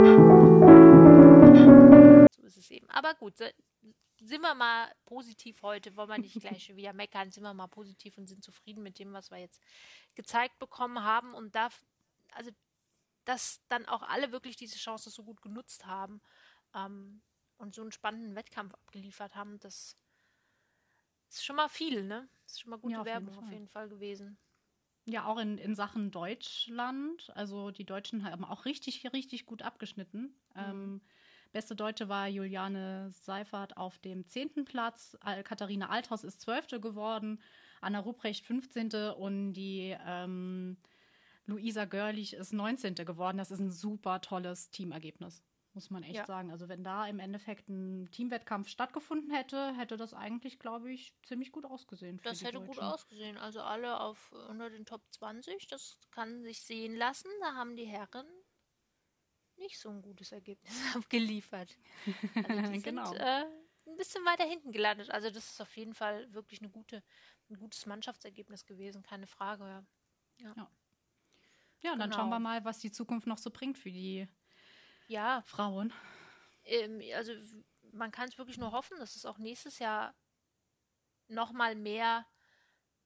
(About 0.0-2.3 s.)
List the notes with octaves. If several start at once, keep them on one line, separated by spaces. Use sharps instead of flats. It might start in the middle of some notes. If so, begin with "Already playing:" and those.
Already playing: A3 G4
E3
F#4
E3
F#4
C#4 E4
E3
D4
C#4
B2 D4
B2 C#4
B2 D4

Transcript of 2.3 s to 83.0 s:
So ist es eben. Aber gut, sind wir mal positiv heute, wollen wir nicht gleich wieder meckern, sind wir mal positiv und sind zufrieden mit dem, was wir jetzt gezeigt bekommen haben und da, also, dass dann auch alle wirklich diese Chance so gut genutzt haben ähm, und so einen spannenden Wettkampf abgeliefert haben, das ist schon mal viel, ne? Das ist schon mal gute ja, auf Werbung jeden auf jeden Fall gewesen. Ja, auch in, in Sachen Deutschland. Also die Deutschen haben auch richtig, richtig gut abgeschnitten. Mhm. Ähm, Beste Deutsche war Juliane Seifert auf dem 10. Platz. Katharina Althaus ist 12. geworden. Anna Rupprecht 15. Und die ähm, Luisa Görlich ist 19. geworden. Das ist ein super tolles Teamergebnis, muss man echt ja. sagen. Also, wenn da im Endeffekt ein Teamwettkampf stattgefunden hätte, hätte das eigentlich, glaube ich, ziemlich gut ausgesehen. das hätte Deutschen. gut ausgesehen. Also, alle auf unter den Top 20. Das kann sich sehen lassen. Da haben die Herren nicht so ein gutes Ergebnis abgeliefert. Also die genau. sind äh, ein bisschen weiter hinten gelandet. Also das ist auf jeden Fall wirklich eine gute, ein gutes Mannschaftsergebnis gewesen, keine Frage. Ja, ja. ja. genau. dann schauen wir mal, was die Zukunft noch so bringt für die ja. Frauen. Ähm, also man kann es wirklich nur hoffen, dass es auch nächstes Jahr noch mal mehr